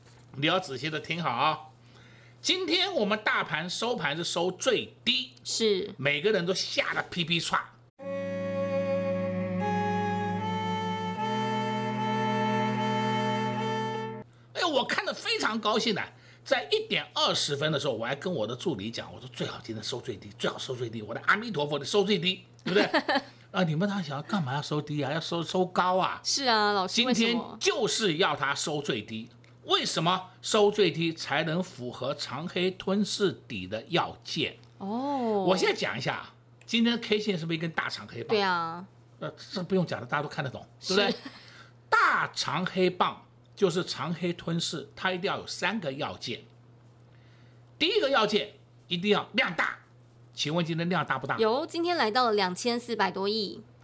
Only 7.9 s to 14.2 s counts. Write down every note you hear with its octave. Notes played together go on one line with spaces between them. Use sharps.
G#2 F#3 C#4
G#4
A4
B2 G#3 A4
A4
A4
A4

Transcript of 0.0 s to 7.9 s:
你要仔细的听好啊。今天我们大盘收盘是收最低，是每个人都吓得噼噼唰。